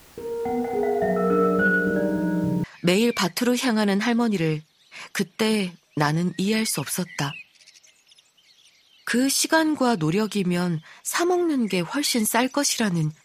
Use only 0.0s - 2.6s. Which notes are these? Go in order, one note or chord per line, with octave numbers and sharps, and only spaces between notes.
A#4
B3 F#5
F#5
G#4
F5
F#3 E5
A#4
D4 A#4
G3 C5
D#4
D5
F3
C#3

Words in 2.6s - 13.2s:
매일 밭으로 향하는 할머니를 그때 나는 이해할 수 없었다. 그 시간과 노력이면 사먹는 게 훨씬 쌀 것이라는